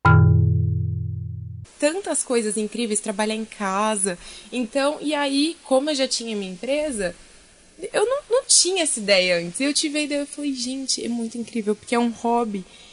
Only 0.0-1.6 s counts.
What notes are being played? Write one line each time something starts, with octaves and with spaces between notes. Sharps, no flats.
F#2 A#2 D#3 F6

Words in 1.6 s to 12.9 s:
tantas coisas incríveis, trabalhar em casa. Então, e aí, como eu já tinha minha empresa, eu não, não tinha essa ideia antes. Eu tive a ideia, eu falei, gente, é muito incrível, porque é um hobby